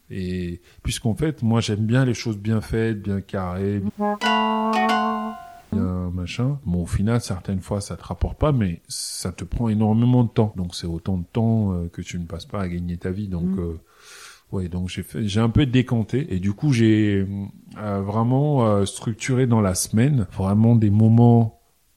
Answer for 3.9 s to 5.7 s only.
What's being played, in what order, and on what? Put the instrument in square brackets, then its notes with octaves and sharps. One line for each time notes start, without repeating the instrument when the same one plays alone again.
[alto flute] G#3
[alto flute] A3 [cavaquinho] F5 F#5 B5
[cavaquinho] F#4 D#6
F5 F#5 C6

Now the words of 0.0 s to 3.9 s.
Et puisqu'en fait, moi, j'aime bien les choses bien faites, bien carrées, Mhm.